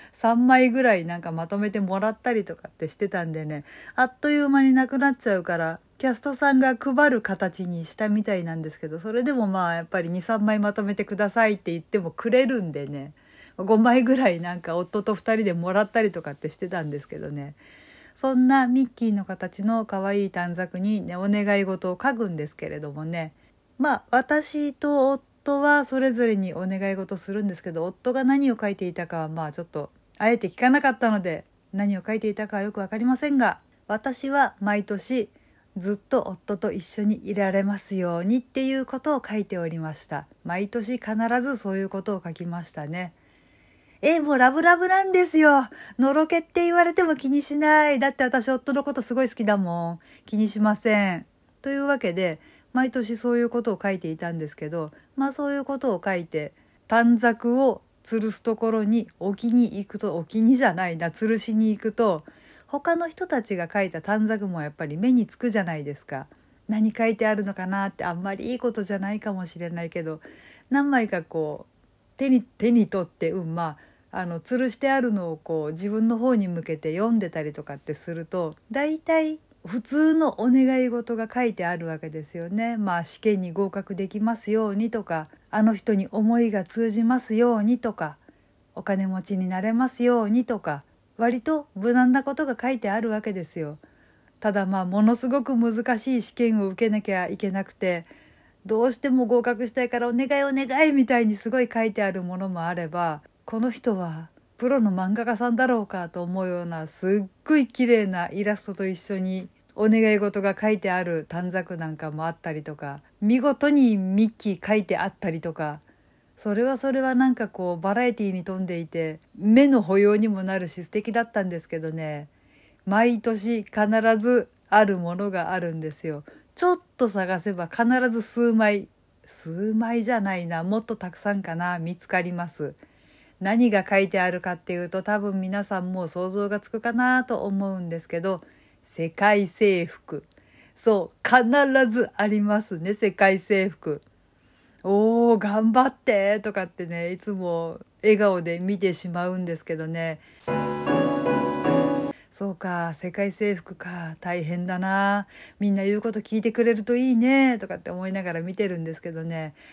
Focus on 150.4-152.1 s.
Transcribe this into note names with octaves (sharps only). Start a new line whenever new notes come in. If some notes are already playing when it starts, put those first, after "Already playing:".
D2 B4
C#3 E3 B3 D4 C#5
D2 B4
C#3 E3 B3 D4 C#5